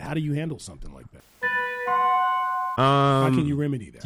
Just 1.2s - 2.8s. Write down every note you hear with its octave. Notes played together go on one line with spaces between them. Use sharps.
B4 A6
F#5 C6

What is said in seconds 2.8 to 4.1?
How Um, can you remedy that?